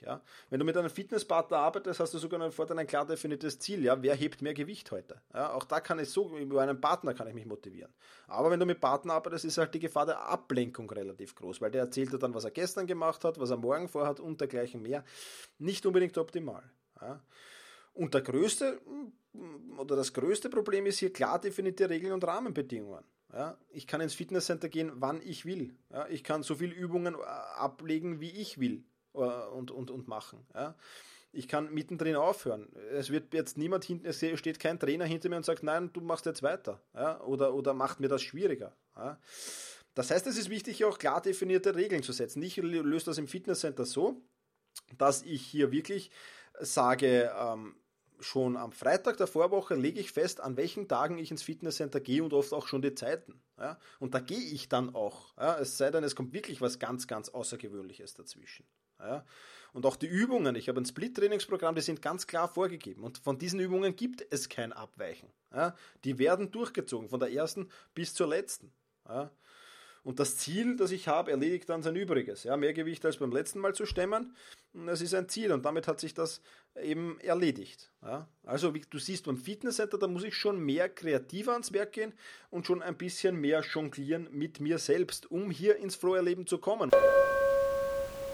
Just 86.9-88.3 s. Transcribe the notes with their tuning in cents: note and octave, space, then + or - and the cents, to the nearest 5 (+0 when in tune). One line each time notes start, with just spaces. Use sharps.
C#5 -15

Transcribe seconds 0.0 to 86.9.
Ja. Wenn du mit einem Fitnesspartner arbeitest, hast du sogar ein, ein klar definiertes Ziel. Ja. Wer hebt mehr Gewicht heute? Ja, auch da kann ich so, über einen Partner kann ich mich motivieren. Aber wenn du mit Partner arbeitest, ist halt die Gefahr der Ablenkung relativ groß, weil der erzählt dir dann, was er gestern gemacht hat, was er morgen vorhat und dergleichen mehr. Nicht unbedingt optimal. Ja. Und der größte oder das größte Problem ist hier klar definierte Regeln und Rahmenbedingungen. Ja, ich kann ins Fitnesscenter gehen, wann ich will. Ja, ich kann so viele Übungen äh, ablegen, wie ich will. äh, und, und, und machen. Ja. Ich kann mittendrin aufhören. Es wird jetzt niemand hinten, es steht kein Trainer hinter mir und sagt, nein, du machst jetzt weiter. Ja, oder, oder macht mir das schwieriger. Ja. Das heißt, es ist wichtig, auch klar definierte Regeln zu setzen. Ich löse das im Fitnesscenter so, dass ich hier wirklich sage, ähm, schon am Freitag der Vorwoche lege ich fest, an welchen Tagen ich ins Fitnesscenter gehe und oft auch schon die Zeiten. Ja? Und da gehe ich dann auch. Ja? Es sei denn, es kommt wirklich was ganz, ganz Außergewöhnliches dazwischen. Ja? Und auch die Übungen, ich habe ein Split-Trainingsprogramm, die sind ganz klar vorgegeben. Und von diesen Übungen gibt es kein Abweichen. Ja? Die werden durchgezogen, von der ersten bis zur letzten. Ja? Und das Ziel, das ich habe, erledigt dann sein Übriges. Ja, mehr Gewicht als beim letzten Mal zu stemmen, es ist ein Ziel und damit hat sich das eben erledigt. Ja, also wie du siehst beim Fitnesscenter, da muss ich schon mehr kreativer ans Werk gehen und schon ein bisschen mehr jonglieren mit mir selbst, um hier ins Flow-Erleben zu kommen.